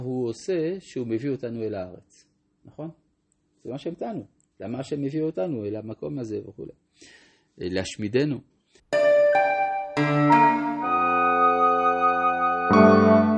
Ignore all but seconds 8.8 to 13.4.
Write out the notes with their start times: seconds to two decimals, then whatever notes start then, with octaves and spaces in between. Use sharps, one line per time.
8.93 D5
9.35 G5
9.97 D3
10.32 A#3
10.83 F2 F#5 D#6
12.70 G2 A3 C#6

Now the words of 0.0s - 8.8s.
הוא עושה שהוא מביא אותנו אל הארץ, נכון? זה מה שהם טענו. למה השם מביא אותנו אל המקום הזה וכולי. להשמידנו.